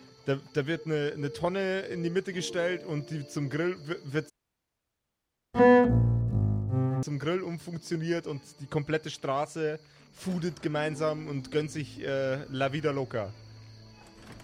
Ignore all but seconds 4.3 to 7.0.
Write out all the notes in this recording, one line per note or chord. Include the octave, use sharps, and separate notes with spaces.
B3
A#1
G#1
C3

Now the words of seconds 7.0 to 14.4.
zum Grill umfunktioniert und die komplette Straße foodet gemeinsam und gönnt sich äh, La Vida Loca.